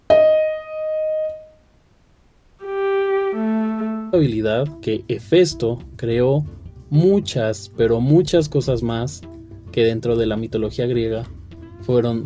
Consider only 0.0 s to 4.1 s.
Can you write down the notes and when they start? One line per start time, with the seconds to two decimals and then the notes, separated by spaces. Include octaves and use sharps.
0.10 D#5
2.64 G4
3.36 A3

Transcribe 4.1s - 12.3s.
habilidad que Hefesto creó muchas, pero muchas cosas más que dentro de la mitología griega fueron